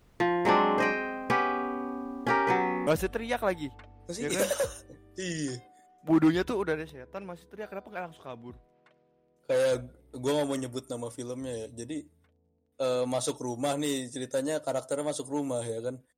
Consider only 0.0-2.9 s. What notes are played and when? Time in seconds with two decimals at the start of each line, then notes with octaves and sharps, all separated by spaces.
0.20 F3
0.45 F#3 G#3 C4 D4
0.78 C5 D#5 G5
1.30 B3 C#4 G4
2.27 C#4 G4 A#4
2.47 F#3 B3 B4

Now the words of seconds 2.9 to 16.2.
Masih teriak lagi. Masih ya kan? iya. Bodohnya tuh udah ada setan masih teriak. Kenapa nggak langsung kabur? Kayak gue nggak mau nyebut nama filmnya ya. Jadi eh, masuk rumah nih ceritanya karakternya masuk rumah ya kan.